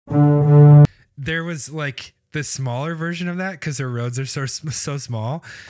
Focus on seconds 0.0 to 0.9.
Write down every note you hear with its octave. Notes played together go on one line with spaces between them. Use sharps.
D3
D3